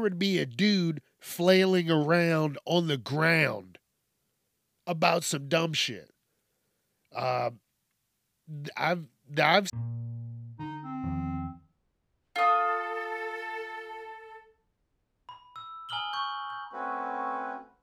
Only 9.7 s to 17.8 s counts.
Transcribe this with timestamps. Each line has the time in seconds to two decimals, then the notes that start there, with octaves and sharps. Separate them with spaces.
9.73 A#2
10.59 D3 D#4
10.84 C4
11.03 E2 D#3 F3
12.36 F4 A4 D#6
15.29 B5
15.56 E6
15.89 G#5 A#5 D#6 F6 F#7 G7
16.13 C#6 G6
16.50 G6
16.73 A3 C4 C#4 F#4 B4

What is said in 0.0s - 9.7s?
would be a dude flailing around on the ground about some dumb shit. Uh, I've I've